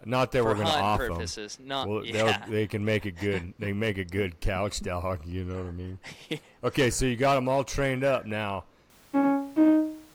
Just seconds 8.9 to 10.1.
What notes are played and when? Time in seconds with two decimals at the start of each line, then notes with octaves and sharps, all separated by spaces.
9.14 C#4
9.57 D#4